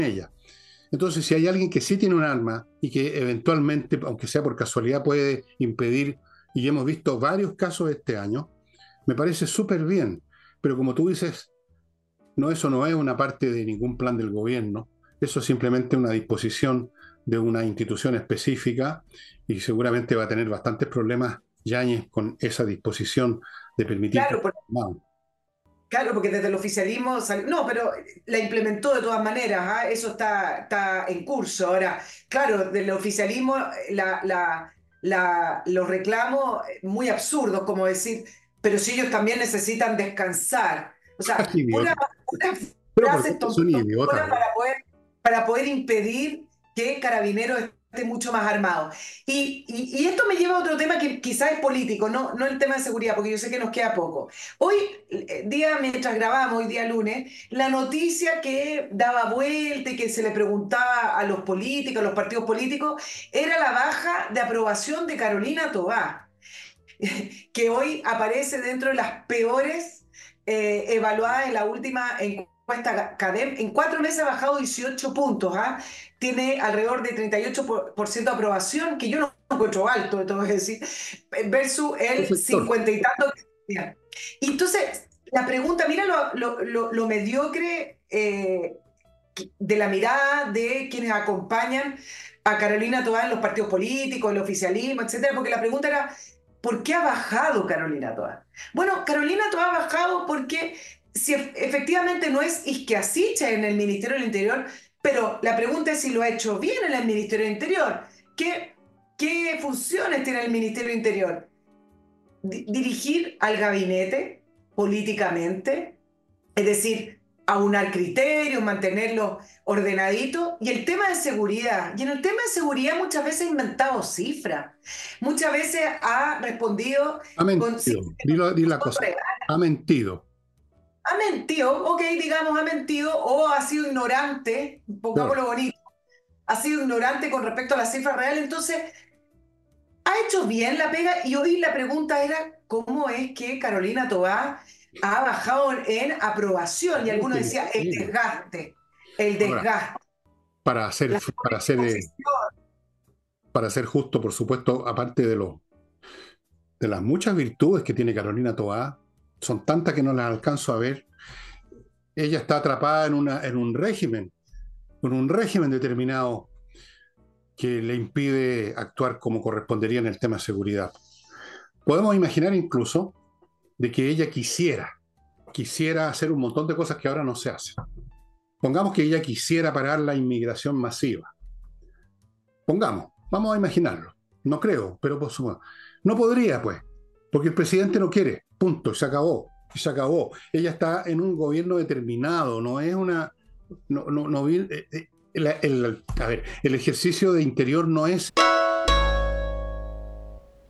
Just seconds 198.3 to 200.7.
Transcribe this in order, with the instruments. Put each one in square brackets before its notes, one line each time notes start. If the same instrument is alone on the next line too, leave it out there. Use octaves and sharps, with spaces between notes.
[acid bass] E4 [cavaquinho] C#5 E5 F#5
[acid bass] G#1 [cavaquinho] C#5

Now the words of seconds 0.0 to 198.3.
ella. Entonces, si hay alguien que sí tiene un arma y que eventualmente, aunque sea por casualidad, puede impedir, y hemos visto varios casos este año, me parece súper bien. Pero como tú dices, no, eso no es una parte de ningún plan del gobierno, eso es simplemente una disposición de una institución específica y seguramente va a tener bastantes problemas Yáñez con esa disposición de permitir... Claro, claro, porque desde el oficialismo... no, pero la implementó de todas maneras, ¿ah? eso está, está en curso. Ahora, claro, del oficialismo la, la, los reclamos muy absurdos, como decir, pero si ellos también necesitan descansar. O sea, una, para poder, para poder impedir que Carabineros mucho más armado. Y, y, esto me lleva a otro tema que quizás es político, no, no el tema de seguridad, porque yo sé que nos queda poco. Hoy, eh, día mientras grabamos, hoy día lunes, la noticia que daba vuelta y que se le preguntaba a los políticos, a los partidos políticos, era la baja de aprobación de Carolina Tobá, que hoy aparece dentro de las peores eh, evaluadas en la última encuesta en cuatro meses ha bajado 18 puntos, ¿ah? tiene alrededor de 38% de aprobación, que yo no encuentro alto, tengo que decir, versus el 50 y tanto. Y entonces, la pregunta, mira lo, mediocre eh, de la mirada de quienes acompañan a Carolina Toá en los partidos políticos, el oficialismo, etcétera, porque la pregunta era, ¿por qué ha bajado Carolina Toá? Bueno, Carolina Toá ha bajado porque si efectivamente no es Isquiasiche en el Ministerio del Interior, pero la pregunta es si lo ha hecho bien en el Ministerio del Interior. ¿Qué, qué funciones tiene el Ministerio del Interior? dirigir al gabinete políticamente, es decir, aunar criterios, mantenerlo ordenadito. Y el tema de seguridad. Y en el tema de seguridad muchas veces ha inventado cifras. Muchas veces ha respondido... Ha mentido. la cosa. Ha mentido ha mentido, ok, digamos, ha mentido o ha sido ignorante, pongámoslo bonito, ha sido ignorante con respecto a la cifra real, entonces ha hecho bien la pega y hoy la pregunta era cómo es que Carolina Tobá ha bajado en aprobación y algunos decían el desgaste, el desgaste. para hacer, para hacer, eh, para ser justo, por supuesto, aparte de lo, de las muchas virtudes que tiene Carolina Toá, son tantas que no las alcanzo a ver. Ella está atrapada en, una, en un régimen, en un régimen determinado que le impide actuar como correspondería en el tema de seguridad. Podemos imaginar incluso de que ella quisiera, quisiera hacer un montón de cosas que ahora no se hacen. Pongamos que ella quisiera parar la inmigración masiva. Pongamos, vamos a imaginarlo. No creo, pero por supuesto. No podría, pues, porque el presidente no quiere. Punto, se acabó. Se acabó. Ella está en un gobierno determinado, no es una. No, no, no eh, eh, a ver, el ejercicio de interior no es